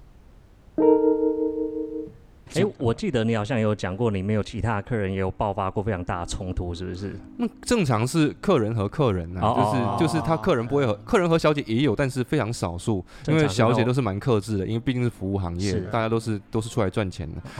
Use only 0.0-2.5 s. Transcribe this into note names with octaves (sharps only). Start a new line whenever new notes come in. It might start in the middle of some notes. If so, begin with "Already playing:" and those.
D#4 A4 A#4